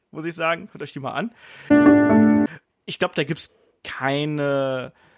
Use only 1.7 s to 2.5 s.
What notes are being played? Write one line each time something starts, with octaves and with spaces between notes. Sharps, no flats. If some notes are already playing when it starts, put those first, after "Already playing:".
Already playing: A3 D4
D4
A3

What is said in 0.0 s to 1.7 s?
muss ich sagen. Hört euch die mal an.